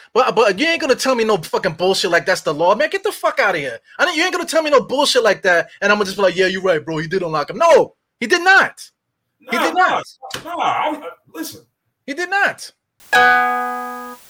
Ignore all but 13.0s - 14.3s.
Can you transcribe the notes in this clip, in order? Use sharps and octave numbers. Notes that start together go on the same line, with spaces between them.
B3 G#5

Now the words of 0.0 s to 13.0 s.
But but you ain't gonna tell me no fucking bullshit like that's the law, man. Get the fuck out of here. I know you ain't gonna tell me no bullshit like that, and I'm gonna just be like, yeah, you're right, bro. He did unlock him. No, he did not. He did not. Nah, I'm, uh, listen, He did not.